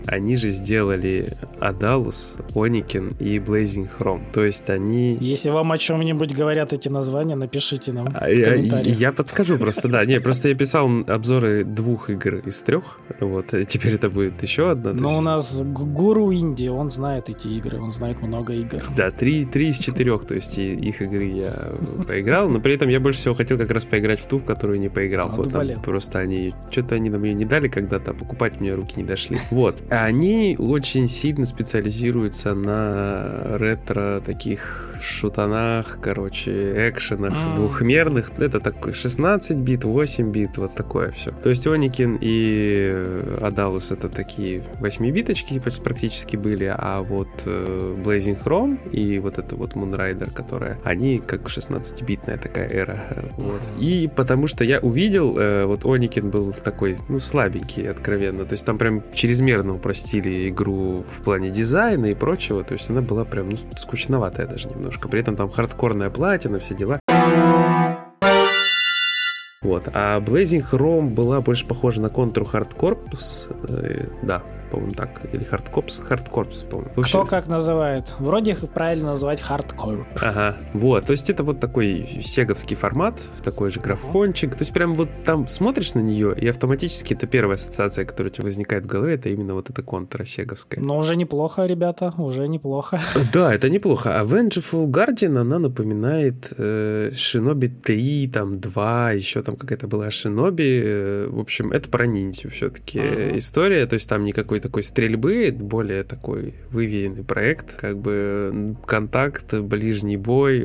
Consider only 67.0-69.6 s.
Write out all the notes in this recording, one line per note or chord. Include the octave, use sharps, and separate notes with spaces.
E3 F3 B3
G3 A#4 D5
F6 F#6 A6 B6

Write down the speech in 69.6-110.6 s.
Вот. А Blazing Chrome была больше похожа на контуру Hardcorps. Э, да, по-моему, так. Или Hard Corps, Hard Corps, по-моему. Вообще... Кто как называет? Вроде их правильно называть Hard Corps. Ага, вот. То есть это вот такой сеговский формат, в такой же графончик. То есть прям вот там смотришь на нее, и автоматически это первая ассоциация, которая у тебя возникает в голове, это именно вот эта контра сеговская. Но уже неплохо, ребята, уже неплохо. Да, это неплохо. А Vengeful Guardian, она напоминает э, Shinobi 3, там 2, еще там какая-то была Shinobi. Э, в общем, это про ниндзю все-таки ага. история. То есть там никакой такой стрельбы, более такой выверенный проект, как бы контакт, ближний бой,